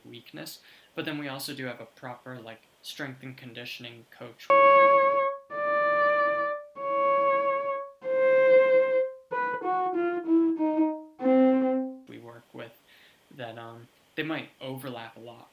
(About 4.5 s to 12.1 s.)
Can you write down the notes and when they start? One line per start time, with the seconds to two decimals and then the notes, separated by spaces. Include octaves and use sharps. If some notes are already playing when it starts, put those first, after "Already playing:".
Already playing: C#5
5.55 D5
6.81 C#5
8.07 C5
9.32 B4
9.64 F#4
9.95 F4
10.27 E4
10.58 D#4
11.22 C4